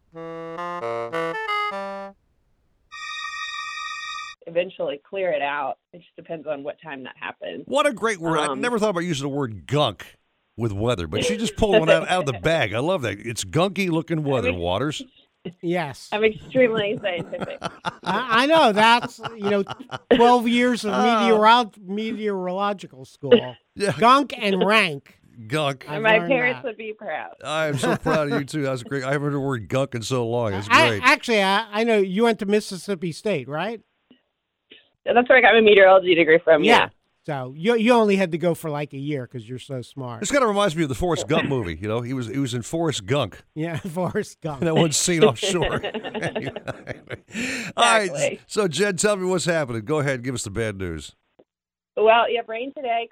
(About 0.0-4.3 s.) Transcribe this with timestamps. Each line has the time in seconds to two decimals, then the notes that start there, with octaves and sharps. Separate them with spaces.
0.15 E3
0.57 F3
0.81 A#2
1.12 E3
1.33 A4
1.48 G#4
1.71 G3
2.90 D6 D#6 A#6